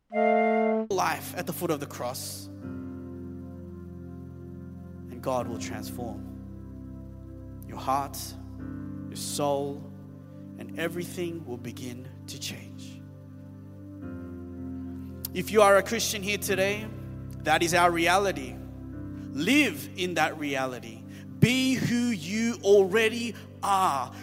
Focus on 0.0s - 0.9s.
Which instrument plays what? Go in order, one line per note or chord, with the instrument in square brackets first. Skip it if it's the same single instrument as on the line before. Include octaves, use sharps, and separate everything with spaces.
[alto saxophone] A3 [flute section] D#5 F5